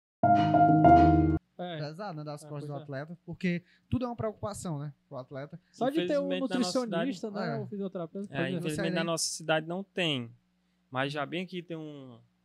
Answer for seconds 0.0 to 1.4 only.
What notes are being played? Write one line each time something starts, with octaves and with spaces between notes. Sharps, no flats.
G#2 F5
D#3
D#3 F5
D#3
E2 F5
D#3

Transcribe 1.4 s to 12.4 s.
É, pesada né, das É, costas do é. atleta, porque tudo é uma preocupação, né? Pro atleta. só de ter um nutricionista, cidade- né? É. O fisioterapeuta. É, é. infelizmente na nossa cidade não tem. Mas já bem aqui tem um,